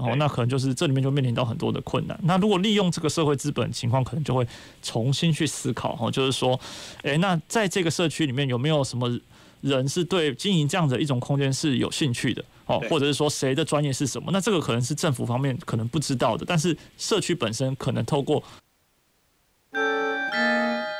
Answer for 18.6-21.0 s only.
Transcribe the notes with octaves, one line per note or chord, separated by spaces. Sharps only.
C#4 A4 D5 G5 G6
A#3 A4 D#5 G#5 F6 A6 B6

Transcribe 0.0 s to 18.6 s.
哦，那可能就是这里面就面临到很多的困难。那如果利用这个社会资本情况，可能就会重新去思考哦，就是说，诶，那在这个社区里面有没有什么？人是对经营这样的一种空间是有兴趣的哦，或者是说谁的专业是什么？那这个可能是政府方面可能不知道的，但是社区本身可能透过